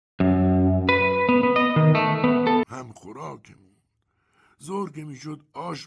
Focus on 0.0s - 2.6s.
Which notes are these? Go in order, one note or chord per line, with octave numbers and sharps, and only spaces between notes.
F#2
B4
B3
B3
D#5
D#3
A3
B3
A4